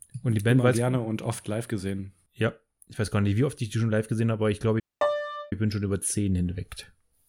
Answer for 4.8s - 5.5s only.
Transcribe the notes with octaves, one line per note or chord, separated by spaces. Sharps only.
D5